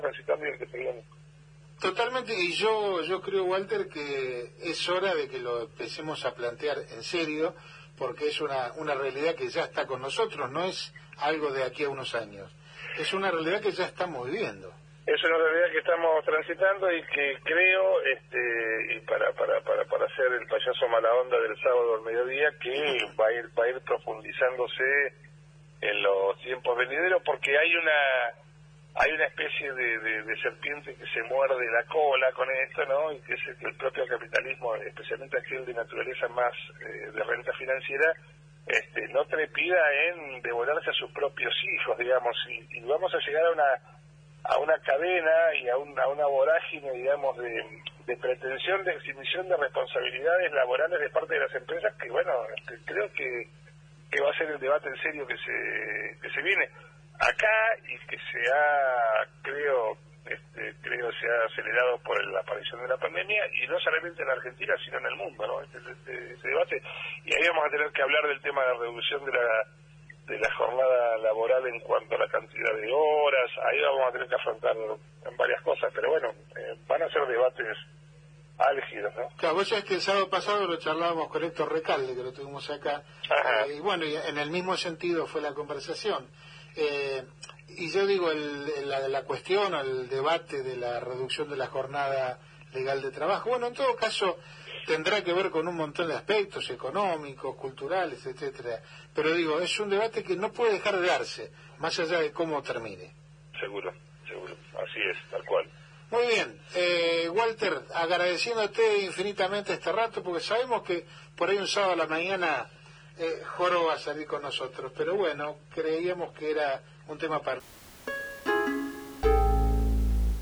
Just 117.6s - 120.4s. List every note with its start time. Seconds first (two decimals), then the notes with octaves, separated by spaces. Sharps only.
118.07 C#5
118.46 E4 F4 G#4
118.67 C#4
119.23 A1 G#4 A4 G5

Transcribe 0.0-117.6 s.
transitando y el que tenemos. Totalmente, y yo, yo creo, Walter, que es hora de que lo empecemos a plantear en serio, porque es una, una realidad que ya está con nosotros, no es algo de aquí a unos años. Es una realidad que ya estamos viviendo es una realidad que estamos transitando y que creo, este, y para, para, para, para hacer el payaso mala onda del sábado al mediodía, que va a ir, va a ir profundizándose en los tiempos venideros porque hay una, hay una especie de, de, serpiente que se muerde la cola con esto, ¿no? Y que es el, propio capitalismo, especialmente aquel de naturaleza más eh, de renta financiera, este, no trepida en devorarse a sus propios hijos, digamos, y vamos a llegar a una a una cadena y a, una vorágine, digamos, de, pretensión de exhibición de responsabilidades laborales de parte de las empresas, que bueno, creo que, que va a ser el debate en serio que se, que se viene acá y que se ha, creo, este, creo se ha acelerado por la aparición de la pandemia y no solamente en la Argentina sino en el mundo, ¿no? Este, este, este debate y ahí vamos a tener que hablar del tema de reducción de la de la jornada laboral en cuanto a la cantidad de horas, ahí vamos a tener que afrontar varias cosas, pero bueno, eh, van a ser debates álgidos, ¿no? Claro, vos sabés que el sábado pasado lo charlábamos con Héctor Recalde, que lo tuvimos acá, eh, y bueno, en el mismo sentido fue la conversación. Eh, y yo digo, el, la, la cuestión, el debate de la reducción de la jornada legal de trabajo. Bueno, en todo caso tendrá que ver con un montón de aspectos económicos, culturales, etcétera. Pero digo, es un debate que no puede dejar de darse, más allá de cómo termine. Seguro, seguro. Así es, tal cual. Muy bien, eh, Walter, agradeciéndote infinitamente este rato, porque sabemos que por ahí un sábado a la mañana eh, Joro va a salir con nosotros, pero bueno, creíamos que era un tema para